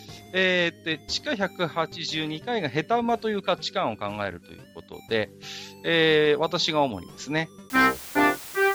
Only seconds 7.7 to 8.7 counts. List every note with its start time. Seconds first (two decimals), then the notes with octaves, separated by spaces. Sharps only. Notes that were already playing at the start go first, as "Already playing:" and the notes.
7.74 C2 C4
8.15 C3 F3 A#3 D4
8.56 G4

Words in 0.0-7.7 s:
えー、で、地下182回が下手馬という価値観を考えるということで、えー、私が主にですね、